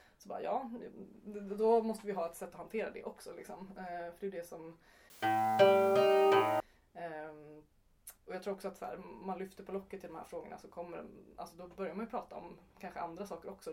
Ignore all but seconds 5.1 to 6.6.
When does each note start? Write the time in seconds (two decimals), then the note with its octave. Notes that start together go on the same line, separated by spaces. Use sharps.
5.22 A2
5.59 G3
5.95 D#4
6.32 A2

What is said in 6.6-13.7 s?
ehm, och jag tror också att så här, man lyfter på locket till de här frågorna så kommer alltså då börjar man ju prata om kanske andra saker också.